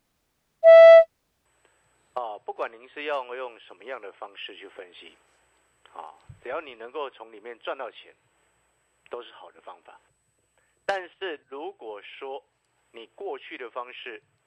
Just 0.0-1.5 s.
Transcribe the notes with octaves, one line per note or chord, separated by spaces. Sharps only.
E5